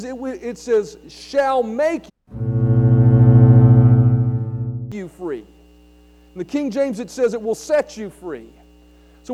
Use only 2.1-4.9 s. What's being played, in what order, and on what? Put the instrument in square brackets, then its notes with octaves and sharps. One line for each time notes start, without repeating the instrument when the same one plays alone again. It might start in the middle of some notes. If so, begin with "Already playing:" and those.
[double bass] B1 A2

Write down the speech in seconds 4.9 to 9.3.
you free. In the King James, it says it will set you free. So